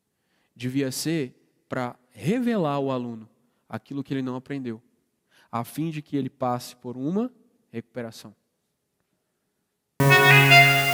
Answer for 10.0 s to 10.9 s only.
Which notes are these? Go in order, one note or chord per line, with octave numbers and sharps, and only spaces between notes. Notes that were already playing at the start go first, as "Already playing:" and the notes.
Already playing: C#3
F#4
F#4
G#4
F5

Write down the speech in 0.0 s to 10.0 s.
Devia ser para revelar ao aluno aquilo que ele não aprendeu, a fim de que ele passe por uma recuperação.